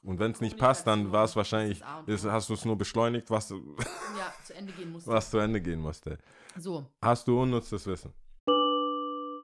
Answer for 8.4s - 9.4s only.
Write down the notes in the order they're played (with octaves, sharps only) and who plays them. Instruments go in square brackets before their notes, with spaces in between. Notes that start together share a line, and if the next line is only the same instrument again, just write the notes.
[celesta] D4 B4 D6 F#7